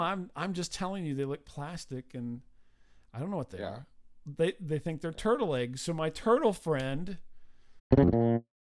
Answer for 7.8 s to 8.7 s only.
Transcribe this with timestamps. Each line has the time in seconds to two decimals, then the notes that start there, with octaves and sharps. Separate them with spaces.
7.92 C3
7.97 C#3
8.03 F2
8.08 A2
8.13 A#2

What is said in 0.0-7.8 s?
I'm I'm just telling you they look plastic, and I don't know what they Yeah. are." They they think they're turtle eggs. So my turtle friend